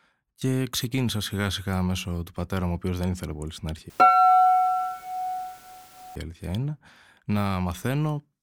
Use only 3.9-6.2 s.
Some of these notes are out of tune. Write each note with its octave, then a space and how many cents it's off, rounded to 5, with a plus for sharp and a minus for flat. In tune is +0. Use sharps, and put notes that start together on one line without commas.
F#5 +0 E6 +35